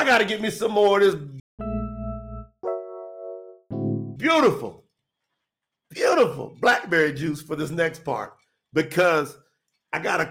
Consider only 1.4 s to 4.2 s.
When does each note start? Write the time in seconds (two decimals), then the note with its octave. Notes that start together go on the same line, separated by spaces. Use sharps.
1.59 A#1 A#2 G#3 A3 E5 E6
2.63 F#4 A#4 C#5 E5
3.71 A2 D3 G#3 C4 E4 F#4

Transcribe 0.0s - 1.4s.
got to get me some more of this